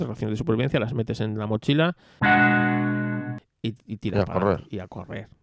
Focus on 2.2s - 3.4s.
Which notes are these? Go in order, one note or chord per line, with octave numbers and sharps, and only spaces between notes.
B2 G#3 D4 F#4 F#5